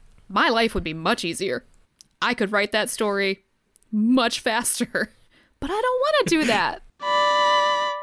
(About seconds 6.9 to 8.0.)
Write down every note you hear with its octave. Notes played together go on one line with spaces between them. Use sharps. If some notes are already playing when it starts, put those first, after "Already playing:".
D5 B5